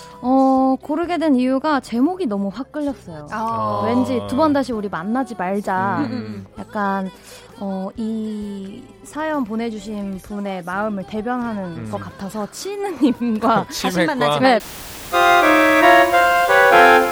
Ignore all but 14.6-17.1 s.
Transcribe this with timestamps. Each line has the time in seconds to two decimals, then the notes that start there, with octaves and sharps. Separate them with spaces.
15.13 F4 G4 C5 F5 D#6
15.42 D#4 C#5 E5 D6
15.82 E4 F4 C#5 A#5
16.13 C5 F5
16.48 G4 B4 C#5
16.71 C4 F4 A4 F5 G5 G#5